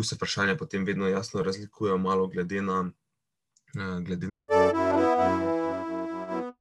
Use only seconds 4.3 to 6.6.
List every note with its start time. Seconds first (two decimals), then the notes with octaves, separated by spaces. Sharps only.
4.50 F#2 A4 D5
4.73 F#2 E4
4.89 D4
4.95 B3 E4
5.18 F#2 E4
5.40 E3
5.62 F#2
5.86 F#2
6.09 F#2
6.31 B3